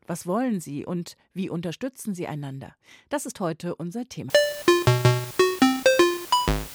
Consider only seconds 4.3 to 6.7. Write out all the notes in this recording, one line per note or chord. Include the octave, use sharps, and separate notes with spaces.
D5
F4
B2
B2
F#4
C4
C5
F4
B5
G#1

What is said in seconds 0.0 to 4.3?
Was wollen sie und wie unterstützen sie einander? Das ist heute unser Thema.